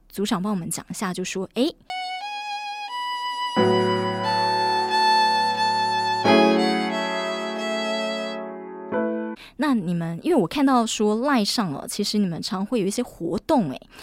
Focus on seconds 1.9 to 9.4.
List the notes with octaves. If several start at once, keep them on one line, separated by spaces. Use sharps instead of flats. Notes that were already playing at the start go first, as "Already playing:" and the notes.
Already playing: F#5
G#5
B5
A2 F#3 B3 F#4
A5
A5
A5
F#3 A3 C#4 E4 G#4 G#5
F#5
E5
E5
A3 E4 B4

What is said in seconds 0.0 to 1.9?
组长帮我们讲一下，就说，哎，